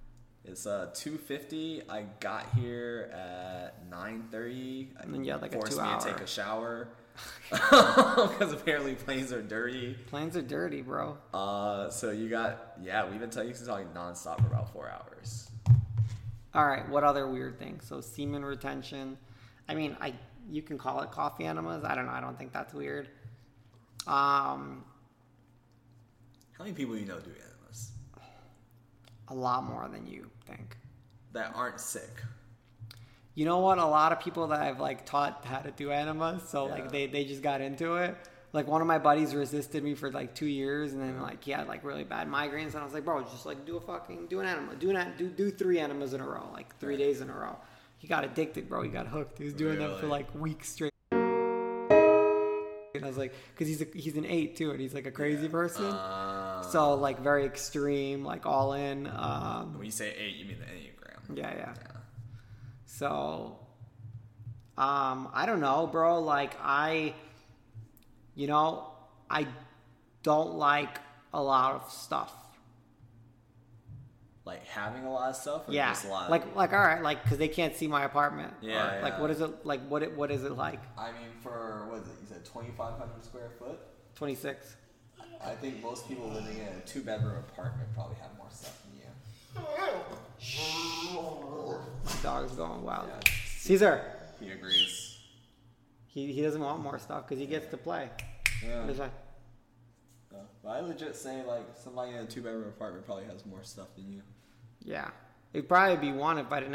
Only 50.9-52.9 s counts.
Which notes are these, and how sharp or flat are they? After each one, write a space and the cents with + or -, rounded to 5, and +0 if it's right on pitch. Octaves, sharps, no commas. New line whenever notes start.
F#3 +35 A#3 +0
E4 -40 G#4 +10 D#5 +10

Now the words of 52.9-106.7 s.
And I was like, because he's a, he's an eight too, and he's like a crazy person. Uh, so like very extreme, like all in. Um, when you say eight, you mean the enneagram. yeah, yeah. Yeah. So, um, I don't know, bro. Like I, you know, I don't like a lot of stuff. Like having a lot of stuff. Or Yeah, Just a lot. like like all right, like because they can't see my apartment. Yeah, Or, Like what is it like? What it what is it like? I mean, for what is it? You said twenty five hundred square foot. Twenty six. I think most people living in a two bedroom apartment probably have more stuff than you. My dog's going wild. Yeah. Caesar, He agrees. he he doesn't want more stuff because he gets to play. Yeah. What is that? Uh, but I legit say like somebody in a two bedroom apartment probably has more stuff than you. Yeah, it'd probably be one if I didn't